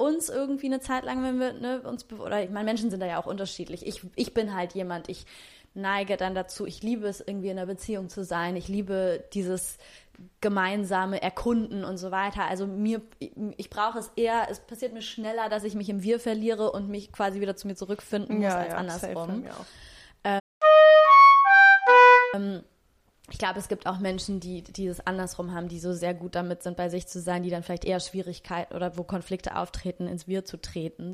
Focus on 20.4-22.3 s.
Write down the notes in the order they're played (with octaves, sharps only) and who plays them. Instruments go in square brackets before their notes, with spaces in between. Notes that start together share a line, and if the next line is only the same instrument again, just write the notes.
[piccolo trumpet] D#5
C#6
G5
B4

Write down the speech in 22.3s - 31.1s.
Ich glaube, es gibt auch Menschen, die dieses andersrum haben, die so sehr gut damit sind, bei sich zu sein, die dann vielleicht eher Schwierigkeiten oder wo Konflikte auftreten, ins Wir zu treten,